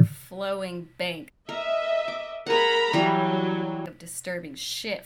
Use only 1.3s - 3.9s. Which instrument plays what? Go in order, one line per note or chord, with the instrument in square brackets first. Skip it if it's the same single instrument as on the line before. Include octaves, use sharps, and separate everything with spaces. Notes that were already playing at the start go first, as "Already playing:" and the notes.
[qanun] A#4 [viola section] D#5 E5
[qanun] D6
[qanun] G#4 F#5 [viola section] A#4 A#5 B5
[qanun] E3 G3 [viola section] F#3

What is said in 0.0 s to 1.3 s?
flowing bank